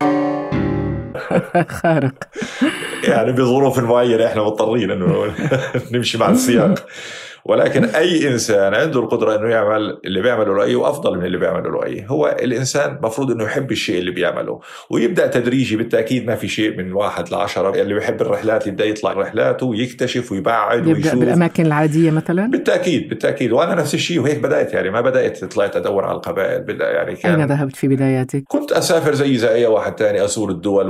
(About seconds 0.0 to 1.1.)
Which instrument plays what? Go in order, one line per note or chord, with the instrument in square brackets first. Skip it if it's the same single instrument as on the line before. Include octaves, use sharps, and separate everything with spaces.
[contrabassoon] D3 [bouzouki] F3 G3 C#4 [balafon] D4 F#5 D6
[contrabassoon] G1 [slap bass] D2 A2 C#3 [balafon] E4